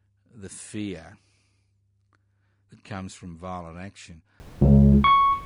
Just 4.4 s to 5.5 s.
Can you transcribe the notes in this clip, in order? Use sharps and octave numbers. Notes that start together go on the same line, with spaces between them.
C#2
C#6